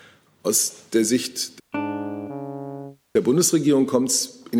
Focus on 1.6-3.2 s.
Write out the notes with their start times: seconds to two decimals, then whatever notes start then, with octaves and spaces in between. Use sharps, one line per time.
1.74 G#2 D4
2.29 C#3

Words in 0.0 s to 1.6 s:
Aus der Sicht